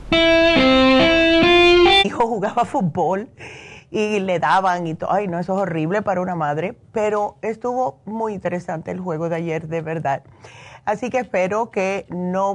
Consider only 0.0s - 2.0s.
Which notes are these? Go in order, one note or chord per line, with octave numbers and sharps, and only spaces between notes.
E4
C4
E4
F4
G4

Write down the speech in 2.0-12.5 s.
hijo jugaba fútbol y le daban y todo. Ay, no, eso es horrible para una madre, pero estuvo muy interesante el juego de ayer, de verdad. Así que espero que no